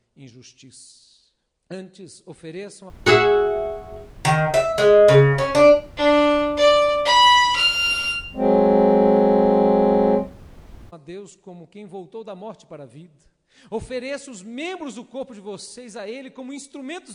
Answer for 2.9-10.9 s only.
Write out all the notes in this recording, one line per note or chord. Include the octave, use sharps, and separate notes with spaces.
F#4 G#4 E5
D#3
E5
G#3
C#3
C#4
D4
D4
D5
B5
F6
F#3 G#3 C4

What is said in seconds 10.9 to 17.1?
a Deus como quem voltou da morte para a vida. Ofereça os membros do corpo de vocês a Ele como instrumentos